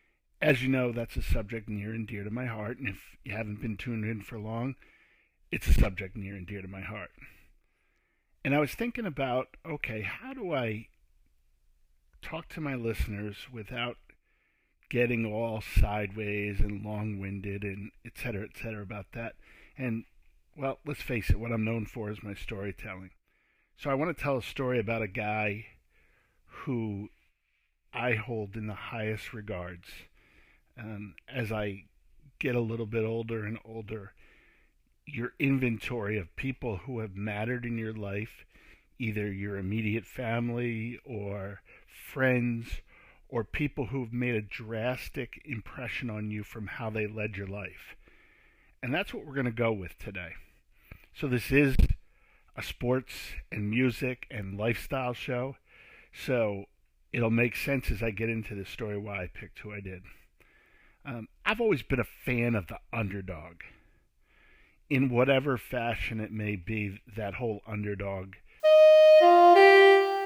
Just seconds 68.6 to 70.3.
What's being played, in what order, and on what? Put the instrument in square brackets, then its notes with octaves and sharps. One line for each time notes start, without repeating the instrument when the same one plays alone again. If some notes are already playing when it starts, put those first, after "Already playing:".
[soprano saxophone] D#5
F4
G4